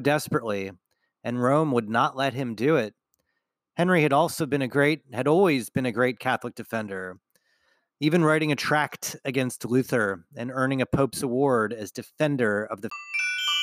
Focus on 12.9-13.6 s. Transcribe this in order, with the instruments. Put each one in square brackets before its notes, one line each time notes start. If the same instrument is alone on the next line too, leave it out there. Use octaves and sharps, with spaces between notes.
[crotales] D6
D7
F#6 E7
G7
D6 F#7